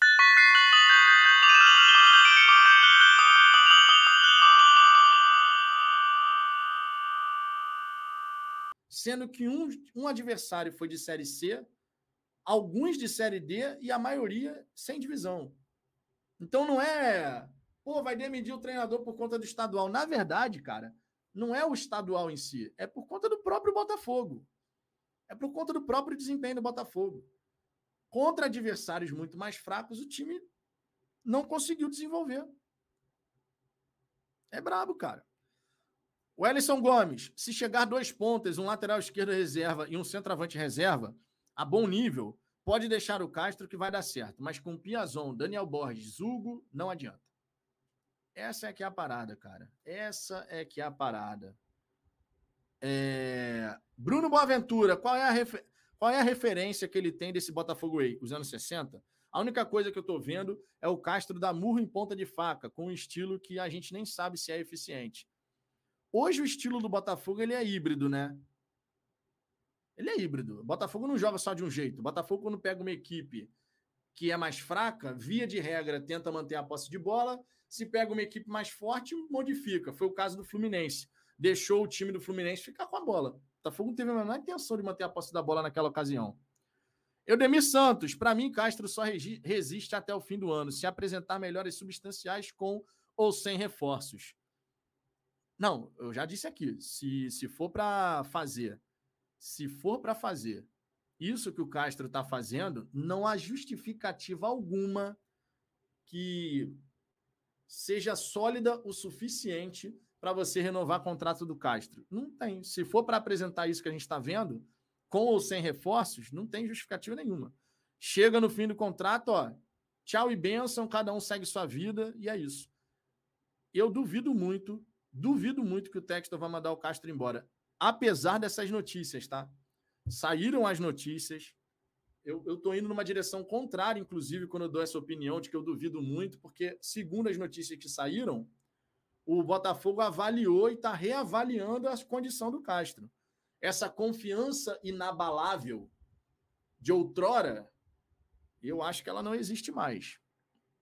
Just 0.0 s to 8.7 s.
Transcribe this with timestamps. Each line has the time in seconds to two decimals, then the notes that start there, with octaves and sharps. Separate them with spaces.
0.02 F#6 A6
0.19 C#6 B6
0.37 F#6 C7
0.55 F#6 F#7
0.73 D#6 F#7
0.89 G6
1.08 G6
1.25 G6
1.43 D6 F7
1.49 D#7
1.55 E7
1.60 F6
1.67 F#7
1.78 F6 F#7
1.89 G7
1.95 D6 F#7
2.07 G7
2.13 G6 F#7
2.25 D7
2.31 G6
2.37 C#7
2.48 D6
2.66 G6
2.83 F#6 G7
3.00 F#6 G7
3.19 D#6
3.36 D#6
3.54 D#6 F#7
3.67 F7
3.71 D#6 F#7
3.89 D#6 G7
4.07 D#6
4.24 F#6
4.42 D6
4.59 D6 F#7
4.77 D6
4.95 D6
5.13 D6